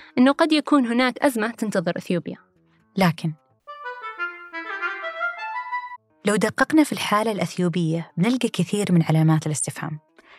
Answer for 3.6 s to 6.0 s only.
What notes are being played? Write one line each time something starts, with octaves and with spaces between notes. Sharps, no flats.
D5
B4
A4
F4
E4
A4
G4
F4
G4
E5
E5
F5
A5
B5
B5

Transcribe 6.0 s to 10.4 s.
لو دققنا في الحالة الأثيوبية بنلقى كثير من علامات الاستفهام.